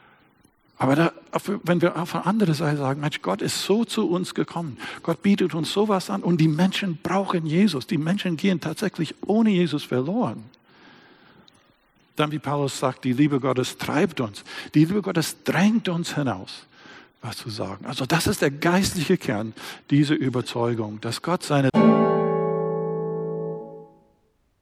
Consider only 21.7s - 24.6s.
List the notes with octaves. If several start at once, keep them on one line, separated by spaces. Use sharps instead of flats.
E3 G3 A3 C#4 G4 C#5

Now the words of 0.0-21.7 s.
Aber da, wenn wir auf der anderen Seite sagen, Mensch, Gott ist so zu uns gekommen, Gott bietet uns sowas an und die Menschen brauchen Jesus, die Menschen gehen tatsächlich ohne Jesus verloren. Dann, wie Paulus sagt, die Liebe Gottes treibt uns, die Liebe Gottes drängt uns hinaus was zu sagen. Also das ist der geistliche Kern, diese Überzeugung, dass Gott seine